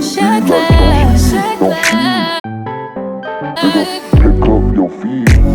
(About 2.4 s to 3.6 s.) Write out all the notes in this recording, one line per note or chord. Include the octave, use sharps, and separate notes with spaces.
A2 G5
C3 A4 B5 G#6
G3 C4
A4 D#5 G6
D3 C#4 G5 A5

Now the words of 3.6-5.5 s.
Pick up your feet.